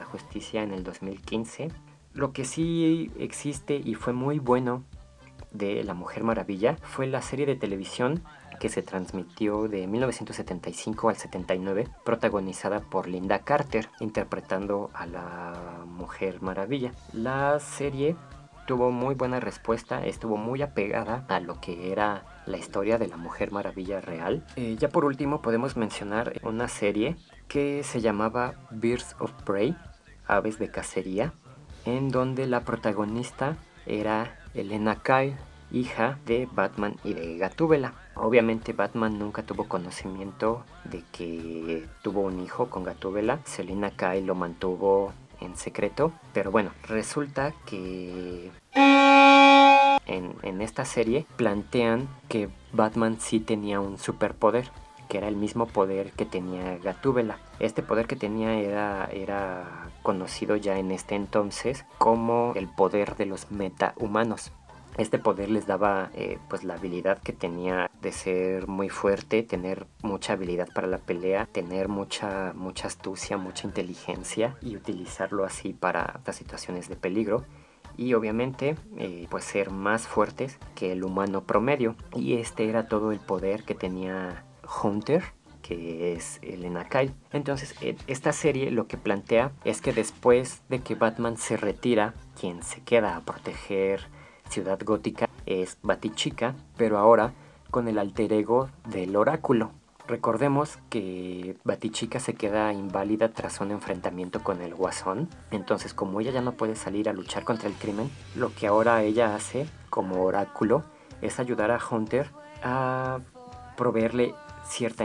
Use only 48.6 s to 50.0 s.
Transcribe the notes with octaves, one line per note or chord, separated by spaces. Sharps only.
C#4 G5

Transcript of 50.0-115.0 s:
en, en, esta serie plantean que Batman sí tenía un superpoder. Que era el mismo poder que tenía Gatúbela. Este poder que tenía era, era conocido ya en este entonces como el poder de los metahumanos. Este poder les daba eh, pues la habilidad que tenía de ser muy fuerte, tener mucha habilidad para la pelea, tener mucha, mucha astucia, mucha inteligencia y utilizarlo así para las situaciones de peligro y obviamente eh, pues ser más fuertes que el humano promedio y este era todo el poder que tenía Hunter que es Elena Kyle. Entonces, esta serie lo que plantea es que después de que Batman se retira, quien se queda a proteger Ciudad Gótica es Batichica, pero ahora con el alter ego del oráculo. Recordemos que Batichica se queda inválida tras un enfrentamiento con el Guasón, entonces como ella ya no puede salir a luchar contra el crimen, lo que ahora ella hace como oráculo es ayudar a Hunter a proveerle cierta